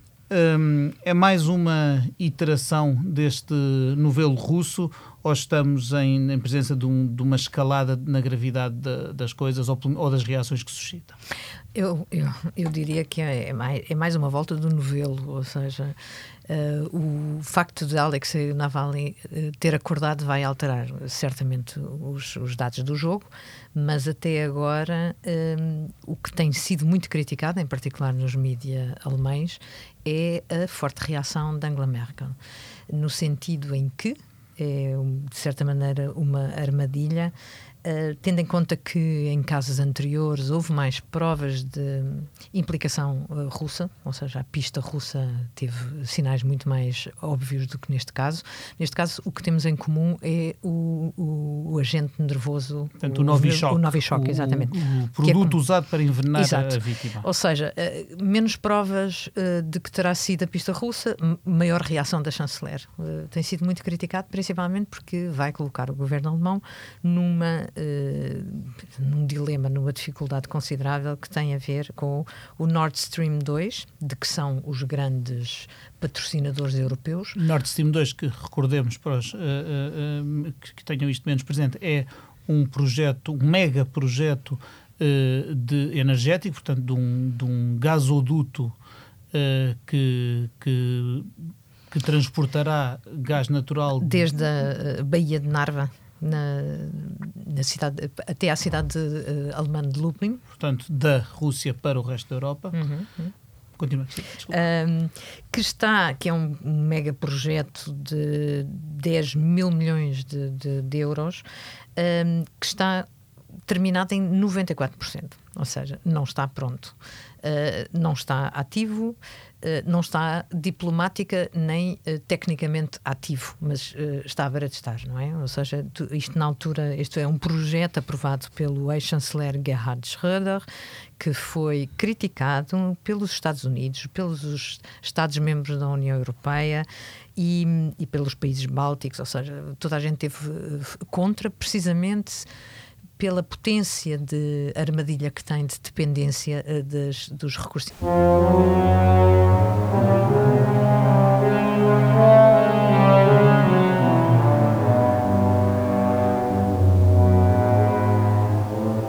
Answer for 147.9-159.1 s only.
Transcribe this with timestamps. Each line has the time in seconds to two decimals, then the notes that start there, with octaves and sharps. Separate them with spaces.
148.02 F2 F3
148.39 F#3
148.77 F#2
149.51 G#2
149.76 G#2
149.89 G3
149.97 B2
150.02 A#2
150.26 C#3 G#3
150.38 C3
150.49 B2
150.59 C3
150.64 G#3
151.01 G3
151.39 G#3
151.76 G#3
152.13 A3
152.51 G#3
152.88 G3
153.26 C#3 G#3
153.50 C#3
153.63 B2 F#3
153.75 C3
154.00 B2 E3
154.25 A#2
154.37 D3
154.51 A2
154.75 G#2 B2
155.00 G2
155.13 B2
155.25 G2
156.24 G2
156.50 G2
156.67 G2
156.74 F#2
156.99 F#2 B2
157.24 F#2
157.49 G#2
157.68 A2
157.74 G#2
158.49 G#2 C3
158.73 A2